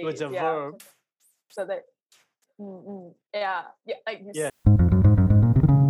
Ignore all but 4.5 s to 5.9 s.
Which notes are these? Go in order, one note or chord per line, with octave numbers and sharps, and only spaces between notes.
G#2
F2
F#2
G#2
F#2
G#2
A#2
C3
D#3
C#3